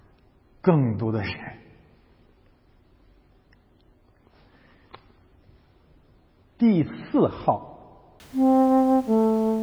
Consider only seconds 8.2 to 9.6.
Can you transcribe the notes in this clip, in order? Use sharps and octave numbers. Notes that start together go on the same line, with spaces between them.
C4
A3